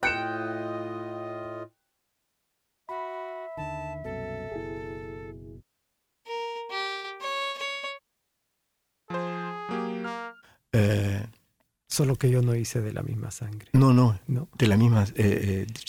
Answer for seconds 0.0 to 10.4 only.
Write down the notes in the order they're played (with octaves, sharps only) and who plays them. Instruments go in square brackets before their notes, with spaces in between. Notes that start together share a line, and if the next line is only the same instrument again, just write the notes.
[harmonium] A2 F4 D#5 [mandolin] G5 [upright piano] F#6 C#7 E7
[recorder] F#4 [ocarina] E5 [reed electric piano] B5
[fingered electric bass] D#2 D3 D#3 [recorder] A5
[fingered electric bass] C2 F#2 B2 [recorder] A4
[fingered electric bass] F#1 B2 [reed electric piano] E4 G#4
[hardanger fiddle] A#4
G4
C#5
C#5
[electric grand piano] F3 C5 [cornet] G#4
[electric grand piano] F#3 A#3 G4
[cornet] A#3 [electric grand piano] F6